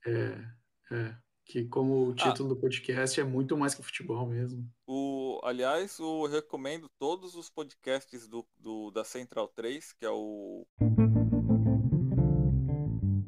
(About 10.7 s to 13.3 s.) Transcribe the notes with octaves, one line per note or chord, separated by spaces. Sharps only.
A2 A#3 D4
A2 A3 C4
A1 A#3 D4
A1 A#3 D4
A2 A3 C4
C2 A3 C4
C3
D3 F3
C3
G3
C2 D3 F3
C2
C3
D3
A1
G2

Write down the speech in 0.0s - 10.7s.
É, é que como o ah. título ah, do podcast é muito mais que futebol mesmo. O, aliás, eu recomendo todos os podcasts do, do, da Central 3, que é o